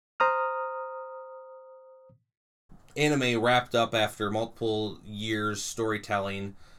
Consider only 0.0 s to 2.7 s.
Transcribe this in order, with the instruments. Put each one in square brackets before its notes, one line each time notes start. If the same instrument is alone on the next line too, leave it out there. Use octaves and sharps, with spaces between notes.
[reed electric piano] C5 A#5 D#6 F6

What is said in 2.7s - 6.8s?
anime wrapped up after multiple years storytelling,